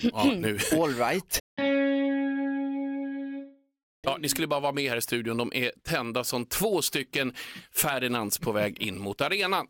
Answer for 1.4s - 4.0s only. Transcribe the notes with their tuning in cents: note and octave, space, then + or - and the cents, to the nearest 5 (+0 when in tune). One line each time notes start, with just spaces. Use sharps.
C#4 -10